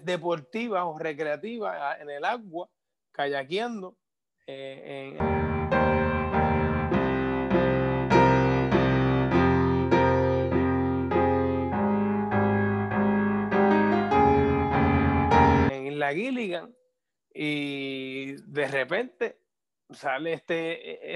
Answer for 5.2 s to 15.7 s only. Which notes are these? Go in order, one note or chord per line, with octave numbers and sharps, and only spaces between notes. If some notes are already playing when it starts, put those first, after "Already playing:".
Already playing: F1 D#2 D#3 G3
F1 D#2 D#3 G3 C5
F1 D#2 D#3 G3
C2 C3 F3
C2 C3 F3
C2 C3 F3 A#4
C2 C3 F3
F2 C3 F3
F2 C3 F3 A#4
F2 C3 F3
F2 C3 F3 G#4
G#1 G#2 G3
G#1 G#2 G3
G#1 G#2 G3
G#1 G#2 G3 G4
D#4
F4
F1 D#2 C#3 G#4
F1 D#2 C#3
F1 D#2 C#3 A#4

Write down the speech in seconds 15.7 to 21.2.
en la Gilligan y de repente sale este,